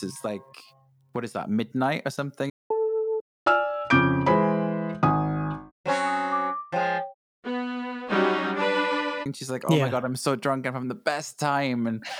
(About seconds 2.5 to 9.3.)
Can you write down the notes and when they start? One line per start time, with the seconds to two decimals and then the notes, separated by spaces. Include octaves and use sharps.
2.70 A4
3.46 D5 G#5 E6 F6
3.90 F2 C#3 D6 G6 D7
4.26 E3 G#3 C5 B5
5.03 G#1 G#5 D#6
5.86 F#3 C4 C#4
6.07 D#6
6.32 D6
6.72 F3 G#3 C#5 G5
7.45 B3
8.10 F#3 G3 C#4 D#4
8.55 D4 B4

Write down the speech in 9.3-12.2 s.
And she's like, "Oh Yeah. my god, I'm so drunk. I'm having the best time." And